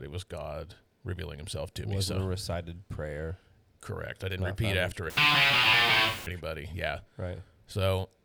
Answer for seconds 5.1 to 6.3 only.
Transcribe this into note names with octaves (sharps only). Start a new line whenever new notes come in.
D3
C#3
B2
A2
A#2
A2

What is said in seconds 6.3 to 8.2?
anybody. Yeah. right So